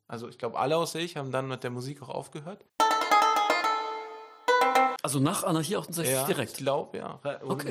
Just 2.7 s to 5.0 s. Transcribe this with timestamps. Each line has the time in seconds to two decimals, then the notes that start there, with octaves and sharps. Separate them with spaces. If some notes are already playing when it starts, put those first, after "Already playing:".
2.80 A4
2.91 A4
3.01 F4
3.11 G#4
3.22 A4
3.36 G#4
3.50 F4
3.64 A4
4.48 B4
4.61 C4
4.75 C4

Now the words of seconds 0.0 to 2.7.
Also ich glaube, alle außer ich haben dann mit der Musik auch aufgehört.